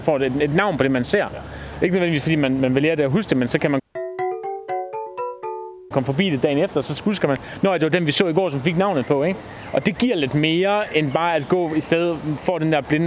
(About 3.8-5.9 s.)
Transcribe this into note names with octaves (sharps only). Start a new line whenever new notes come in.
F#4 E5
F#4 F#5
A4
G4 G5
F#4 C#5 F#5
A4 A5
F#4
B4 B5
F#4 A4 A5